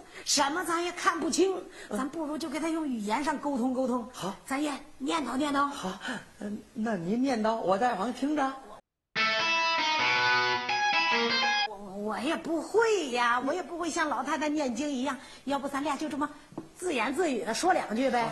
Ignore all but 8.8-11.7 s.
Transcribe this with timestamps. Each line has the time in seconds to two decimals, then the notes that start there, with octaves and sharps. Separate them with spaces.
9.17 A3
9.39 E4
9.79 D#4
10.00 B2
10.69 G#5
10.93 E4
11.11 A#3
11.30 C5
11.43 G#5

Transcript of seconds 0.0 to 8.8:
什么咱也看不清，咱不如就给他用语言上沟通沟通。好，咱也念叨念叨。好，嗯，那您念叨，我在旁听着。